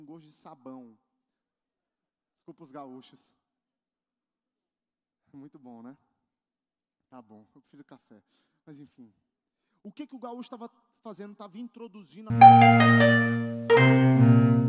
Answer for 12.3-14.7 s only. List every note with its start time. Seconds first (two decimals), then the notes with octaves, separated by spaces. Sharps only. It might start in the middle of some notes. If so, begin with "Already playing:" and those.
Already playing: A#2
12.41 G5
12.61 F5
12.80 D#5
13.00 D5
13.70 A#4
13.77 C3 C5
14.16 A#2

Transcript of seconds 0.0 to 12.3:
gosto de sabão. Desculpa os gaúchos. Muito bom, né? Tá bom, eu prefiro café. Mas enfim. O que, que o gaúcho estava fazendo? Estava introduzindo